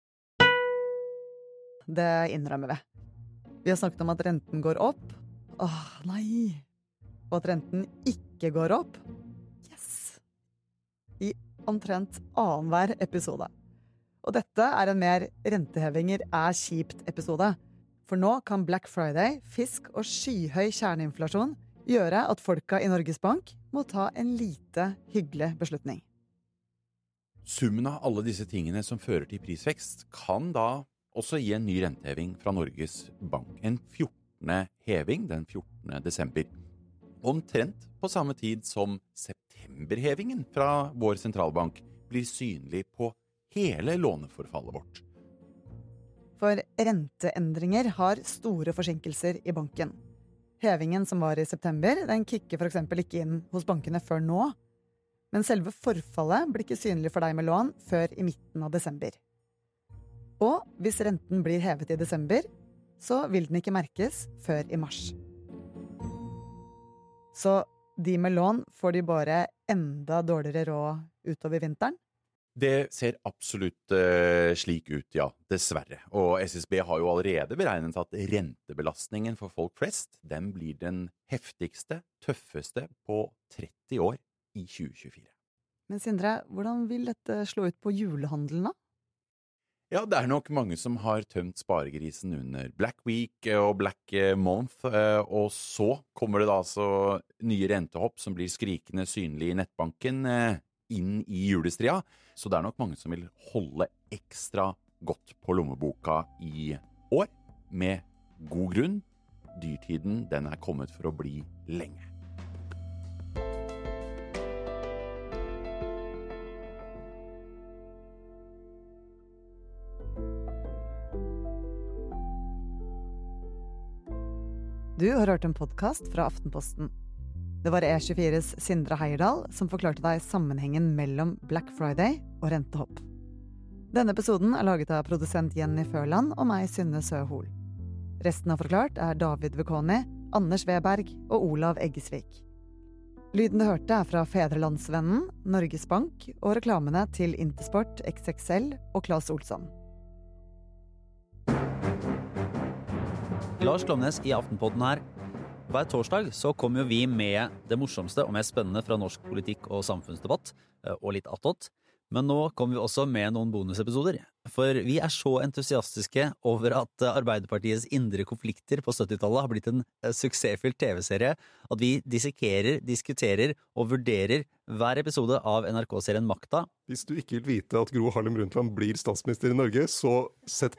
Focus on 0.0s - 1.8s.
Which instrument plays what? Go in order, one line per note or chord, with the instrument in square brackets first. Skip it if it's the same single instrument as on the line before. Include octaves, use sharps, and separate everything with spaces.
[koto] B4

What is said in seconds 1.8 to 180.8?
Det innrømmer vi. Vi har snakket om at renten går opp. Åh, nei! Og at renten ikke går opp. Yes! I omtrent annenhver episode. Og dette er en mer rentehevinger er kjipt-episode. For nå kan Black Friday, fisk og skyhøy kjerneinflasjon gjøre at folka i Norges Bank må ta en lite hyggelig beslutning. Summen av alle disse tingene som fører til prisvekst, kan da også gi en ny renteheving fra Norges Bank. En 14. heving den 14. desember. Omtrent på samme tid som septemberhevingen fra vår sentralbank blir synlig på hele låneforfallet vårt. For renteendringer har store forsinkelser i banken. Hevingen som var i september, den kicker f.eks. ikke inn hos bankene før nå. Men selve forfallet blir ikke synlig for deg med lån før i midten av desember. Og hvis renten blir hevet i desember, så vil den ikke merkes før i mars. Så de med lån får de bare enda dårligere råd utover vinteren? Det ser absolutt eh, slik ut, ja. Dessverre. Og SSB har jo allerede beregnet at rentebelastningen for folk flest den blir den heftigste, tøffeste på 30 år i 2024. Men Sindre, hvordan vil dette slå ut på julehandelen, da? Ja, det er nok mange som har tømt sparegrisen under Black Week og Black Month, eh, og så kommer det da altså nye rentehopp som blir skrikende synlig i nettbanken eh, inn i julestria, så det er nok mange som vil holde ekstra godt på lommeboka i år, med god grunn. Dyrtiden, den er kommet for å bli lenge. Du har hørt en podkast fra Aftenposten. Det var E24s Sindre Heierdal som forklarte deg sammenhengen mellom Black Friday og rentehopp. Denne episoden er laget av produsent Jenny Førland og meg, Synne Søhol. Resten av Forklart er David Vekoni, Anders Weberg og Olav Eggesvik. Lyden du hørte er fra Fedrelandsvennen, Norges Bank og reklamene til Intersport, XXL og Claes Olsson. Lars Klomnes i Aftenpodden her. Hver torsdag så kommer jo vi med det morsomste og mest spennende fra norsk politikk og samfunnsdebatt, eh, og litt attåt. Men nå kommer vi også med noen bonusepisoder. For vi er så entusiastiske over at eh, Arbeiderpartiets indre konflikter på 70-tallet har blitt en eh, suksessfylt TV-serie at vi dissekerer, diskuterer og vurderer hver episode av NRK-serien Makta. Hvis du ikke vil vite at Gro Harlem Brundtland blir statsminister i Norge, så sett